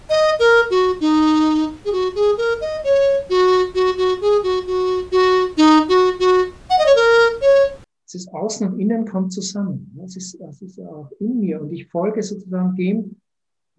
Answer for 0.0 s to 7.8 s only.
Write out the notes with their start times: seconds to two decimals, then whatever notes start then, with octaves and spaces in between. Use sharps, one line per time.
0.10 D#5
0.39 A#4
0.70 F#4
1.01 D#4
1.85 G#4
1.92 F#4
2.15 G#4
2.37 A#4
2.61 D#5
2.84 C#5
3.30 F#4
3.75 F#4
3.98 F#4
4.21 G#4
4.43 F#4
4.67 F#4
5.12 F#4
5.57 D#4
5.88 F#4
6.19 F#4
6.70 F#5
6.79 D#5
6.86 C#5
6.96 A#4
7.41 C#5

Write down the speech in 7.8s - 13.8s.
es ist außen und innen kommt zusammen. Es ist, es ist auch in mir und ich folge sozusagen dem,